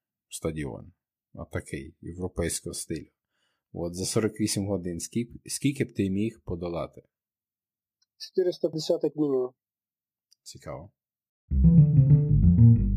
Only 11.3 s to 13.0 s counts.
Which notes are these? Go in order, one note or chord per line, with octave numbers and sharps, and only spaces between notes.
C2
E3
D3
C3
D3
G#1
F2
A#2
G1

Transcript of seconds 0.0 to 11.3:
стадіон, а такий європейського стилю. От за 48 годин скільки, скільки б ти міг подолати? 450 як мінімум. Цікаво.